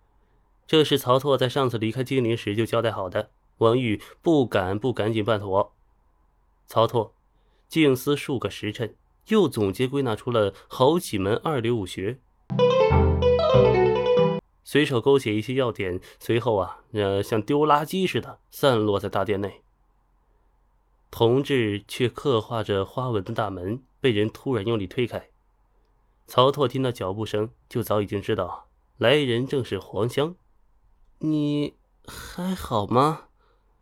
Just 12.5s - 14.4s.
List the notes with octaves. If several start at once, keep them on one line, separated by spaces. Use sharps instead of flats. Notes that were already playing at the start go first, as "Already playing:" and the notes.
Already playing: C3 E3 G3
B4
C5
A4
E2 C3 D#3 G3
B4
E5
D#5
C5
C2 B2 G3 B4
A4
F#4
A4
B4
B4
E3 G3 B4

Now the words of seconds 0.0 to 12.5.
这是曹操在上次离开金陵时就交代好的，王玉不敢不赶紧办妥。曹操静思数个时辰，又总结归纳出了好几门二流武学。